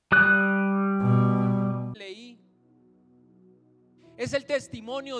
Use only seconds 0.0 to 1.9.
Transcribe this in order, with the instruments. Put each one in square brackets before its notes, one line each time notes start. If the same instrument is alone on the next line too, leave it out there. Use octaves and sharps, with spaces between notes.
[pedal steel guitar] G3 D#6 F#6
[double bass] B2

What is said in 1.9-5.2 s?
leí. Es el testimonio